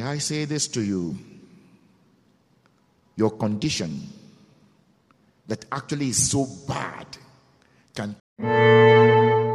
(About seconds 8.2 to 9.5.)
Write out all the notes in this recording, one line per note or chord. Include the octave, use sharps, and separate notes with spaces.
A#2 A4